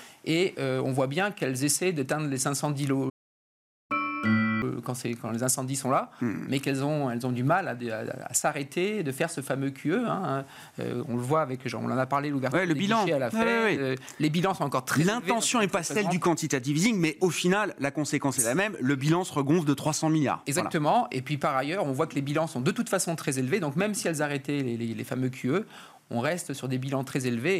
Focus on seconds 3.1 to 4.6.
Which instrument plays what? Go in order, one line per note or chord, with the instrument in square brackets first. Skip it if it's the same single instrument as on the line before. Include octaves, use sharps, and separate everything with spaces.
[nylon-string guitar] D4 [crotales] C#6 E6 D7
[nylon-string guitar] A2 [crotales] F6 B6